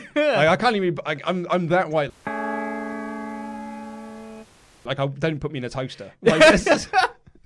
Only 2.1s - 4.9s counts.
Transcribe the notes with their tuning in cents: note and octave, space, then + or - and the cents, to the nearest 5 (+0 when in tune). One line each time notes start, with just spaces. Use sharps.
A3 +0 C#4 +40 G#4 +0